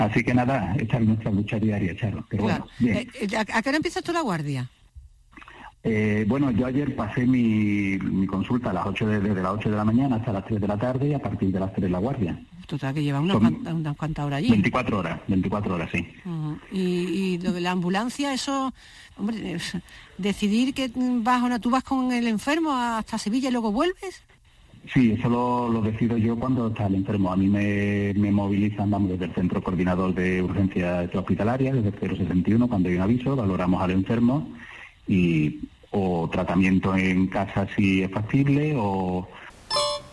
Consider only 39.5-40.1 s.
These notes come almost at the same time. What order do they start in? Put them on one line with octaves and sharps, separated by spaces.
A5 C6 D5 C#6